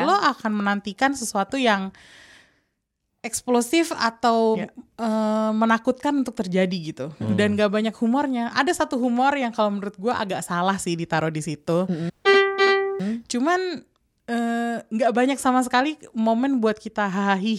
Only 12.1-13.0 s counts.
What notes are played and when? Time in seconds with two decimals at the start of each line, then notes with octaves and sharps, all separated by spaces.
12.25 G4
12.58 G4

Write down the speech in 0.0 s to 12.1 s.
lo akan menantikan sesuatu yang eksplosif atau Iya. eh, menakutkan untuk terjadi gitu dan gak banyak humornya ada satu humor yang kalau menurut gue agak salah sih ditaruh di situ